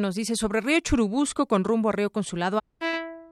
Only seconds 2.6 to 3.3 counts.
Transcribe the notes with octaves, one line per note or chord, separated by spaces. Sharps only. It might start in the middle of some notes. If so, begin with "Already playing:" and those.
E4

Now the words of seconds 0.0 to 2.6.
nos dice, sobre Río Churubusco con rumbo a Río Consulado